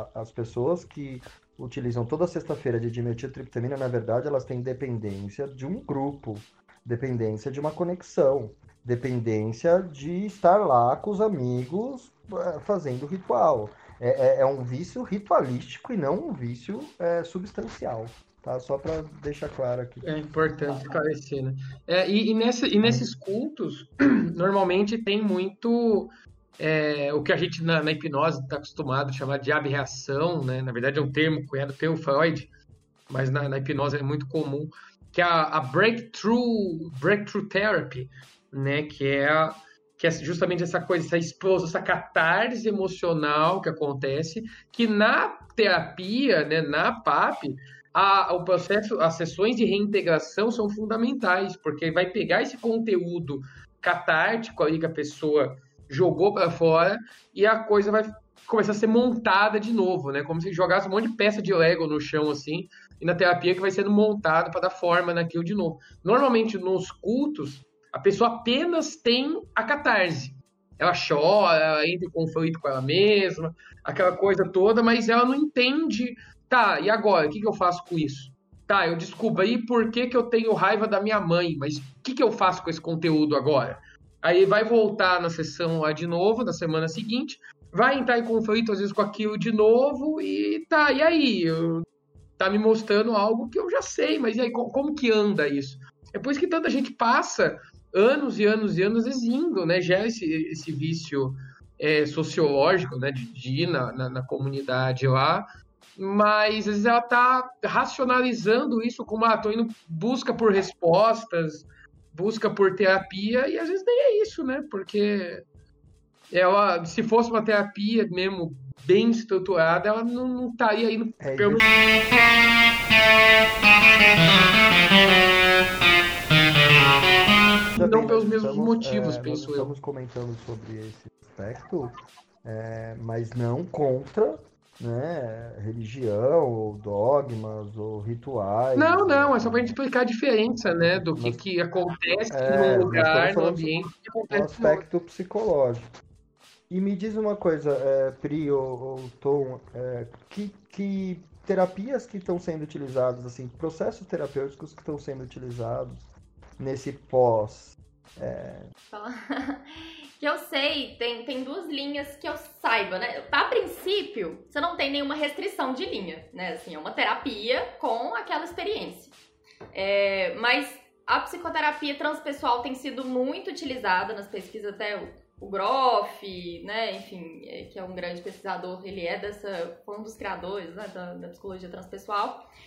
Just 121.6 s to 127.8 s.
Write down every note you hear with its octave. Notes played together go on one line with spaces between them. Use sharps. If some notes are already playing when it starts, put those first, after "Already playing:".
Already playing: A3
B3
A#3
A3
G#3
A3
G#3
E3
G3
F#3
A3
F3
G3
F#3
F3
D#3
D3
D3
C#3
F#3
G#3